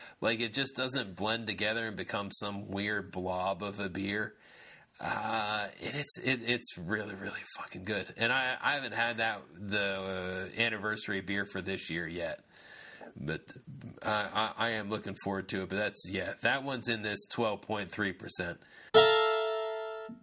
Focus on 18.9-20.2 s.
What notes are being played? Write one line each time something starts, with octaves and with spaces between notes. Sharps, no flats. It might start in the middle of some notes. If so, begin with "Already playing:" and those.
A4 E5 F5 A5 A#5